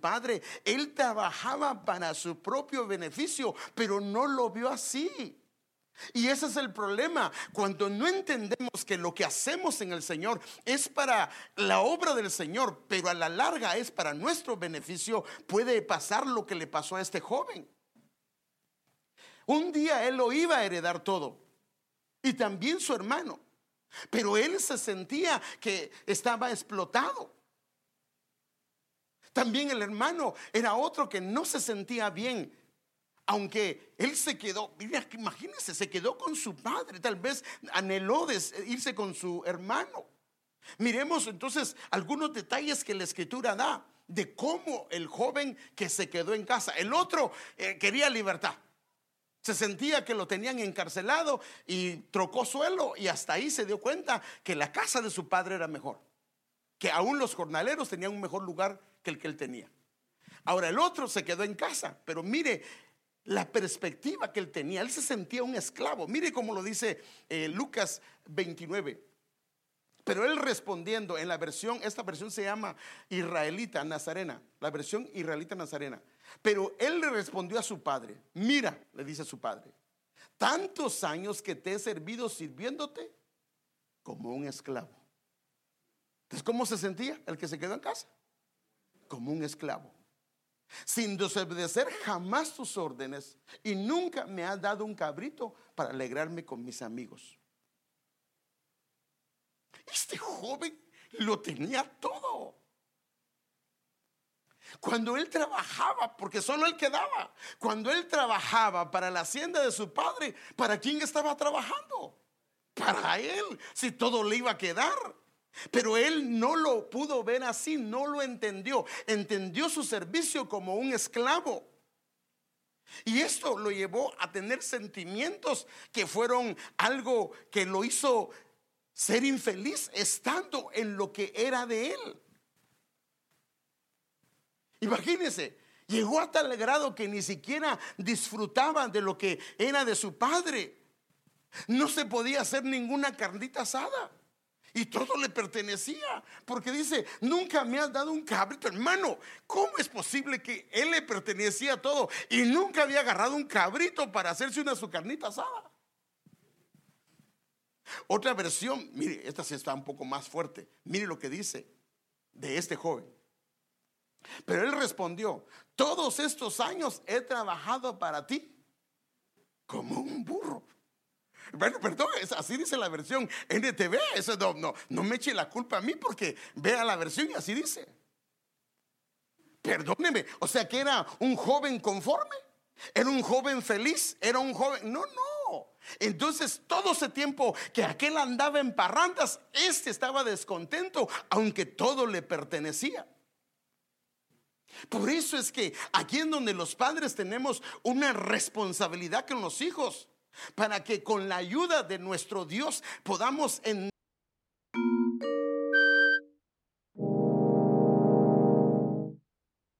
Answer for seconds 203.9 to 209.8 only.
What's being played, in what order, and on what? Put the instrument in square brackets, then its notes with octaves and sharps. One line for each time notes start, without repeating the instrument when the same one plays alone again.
[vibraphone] A#3 B3 F4
D4 A#4 C#5
[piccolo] G6
[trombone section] C3 D#3 G3 G#3 A#3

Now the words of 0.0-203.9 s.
padre, él trabajaba para su propio beneficio, pero no lo vio así. Y ese es el problema, cuando no entendemos que lo que hacemos en el Señor es para la obra del Señor, pero a la larga es para nuestro beneficio, puede pasar lo que le pasó a este joven. Un día él lo iba a heredar todo, y también su hermano, pero él se sentía que estaba explotado. También el hermano era otro que no se sentía bien aunque él se quedó, imagínense, se quedó con su padre, tal vez anheló irse con su hermano. Miremos entonces algunos detalles que la escritura da de cómo el joven que se quedó en casa, el otro eh, quería libertad. Se sentía que lo tenían encarcelado y trocó suelo y hasta ahí se dio cuenta que la casa de su padre era mejor, que aún los jornaleros tenían un mejor lugar que el que él tenía. Ahora el otro se quedó en casa, pero mire, la perspectiva que él tenía. Él se sentía un esclavo. Mire cómo lo dice eh, Lucas 29. Pero él respondiendo en la versión, esta versión se llama israelita nazarena, la versión israelita nazarena. Pero él le respondió a su padre, mira, le dice a su padre, tantos años que te he servido sirviéndote como un esclavo. Entonces, ¿cómo se sentía el que se quedó en casa? Como un esclavo sin desobedecer jamás tus órdenes y nunca me has dado un cabrito para alegrarme con mis amigos. Este joven lo tenía todo. Cuando él trabajaba, porque solo él quedaba, cuando él trabajaba para la hacienda de su padre, ¿para quién estaba trabajando? Para él, si todo le iba a quedar. Pero él no lo pudo ver así, no lo entendió. Entendió su servicio como un esclavo. Y esto lo llevó a tener sentimientos que fueron algo que lo hizo ser infeliz estando en lo que era de él. Imagínense, llegó a tal grado que ni siquiera disfrutaba de lo que era de su padre. No se podía hacer ninguna carnita asada. Y todo le pertenecía. Porque dice, nunca me has dado un cabrito, hermano. ¿Cómo es posible que él le pertenecía a todo y nunca había agarrado un cabrito para hacerse una su carnita asada? Otra versión, mire, esta sí está un poco más fuerte. Mire lo que dice de este joven. Pero él respondió, todos estos años he trabajado para ti como un burro. Bueno, perdón, así dice la versión NTV. Eso no, no, no me eche la culpa a mí porque vea la versión y así dice. Perdóneme, o sea que era un joven conforme, era un joven feliz, era un joven. No, no. Entonces, todo ese tiempo que aquel andaba en parrandas, este estaba descontento, aunque todo le pertenecía. Por eso es que aquí en donde los padres tenemos una responsabilidad con los hijos, para que con la ayuda de nuestro Dios podamos